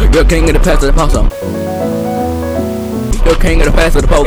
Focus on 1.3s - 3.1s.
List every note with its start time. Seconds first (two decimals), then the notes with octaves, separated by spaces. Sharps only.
1.31 C#5
1.42 F#2 E3 A3 B4
1.54 C#5
1.67 F#5
1.80 A2 E3 B3 E5
1.92 C#5
2.05 F#5
2.16 E2 E3 B3 F#5
2.29 B4
2.42 C#5
2.54 A2 F#3 B3 E5
2.92 B2 A3